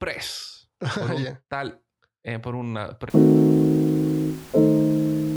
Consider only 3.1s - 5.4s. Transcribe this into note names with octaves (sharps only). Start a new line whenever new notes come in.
D#3 A3 C4 F#4
D#3 A3 D#4 A4 C5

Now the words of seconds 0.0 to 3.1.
Press, por un Ya. tal, eh, por, una- por